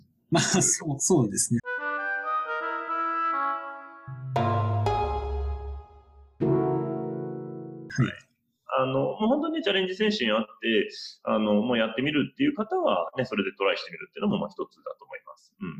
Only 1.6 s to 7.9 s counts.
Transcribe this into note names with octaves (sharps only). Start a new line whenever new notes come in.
B4
D4
G5
D#5
A#4
E4
E4
C#4
C3
G#2 A#3 E4 F4
G#1 G#4
C#2
C#3 E3 A3 E4 F#4 A#4